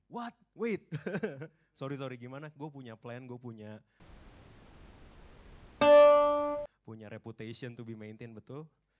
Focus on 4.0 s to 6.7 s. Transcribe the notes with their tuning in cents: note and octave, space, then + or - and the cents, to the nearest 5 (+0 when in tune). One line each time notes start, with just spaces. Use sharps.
D4 -5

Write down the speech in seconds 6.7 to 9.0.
punya reputation to be maintained betul.